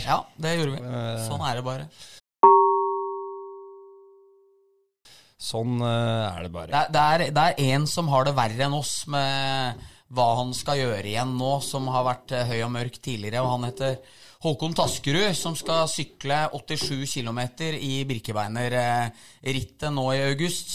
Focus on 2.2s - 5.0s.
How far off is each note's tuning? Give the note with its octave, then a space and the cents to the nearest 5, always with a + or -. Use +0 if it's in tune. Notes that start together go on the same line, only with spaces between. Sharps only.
G4 +0 A#5 +0 C#6 +0